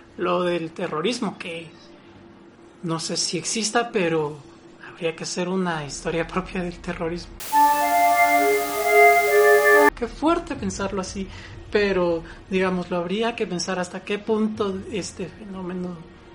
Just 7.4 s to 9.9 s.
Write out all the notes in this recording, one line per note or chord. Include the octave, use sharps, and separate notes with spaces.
D4 A5
F5
D4
F5
G#4
E5
G#4 F5
G#4 D5
D4